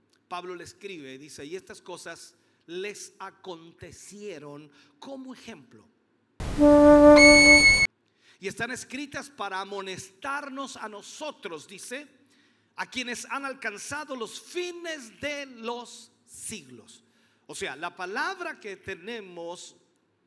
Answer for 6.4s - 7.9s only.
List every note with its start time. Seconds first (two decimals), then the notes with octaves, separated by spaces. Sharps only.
6.58 D4
7.17 C#7